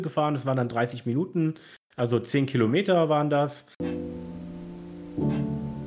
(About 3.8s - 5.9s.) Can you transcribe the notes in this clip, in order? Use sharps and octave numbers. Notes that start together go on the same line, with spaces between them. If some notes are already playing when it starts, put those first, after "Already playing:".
Already playing: F2 F3 B3 D4
D2 C#3 F#3 A3 D4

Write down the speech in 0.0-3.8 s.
gefahren. Das waren dann 30 Minuten, also 10 Kilometer waren das.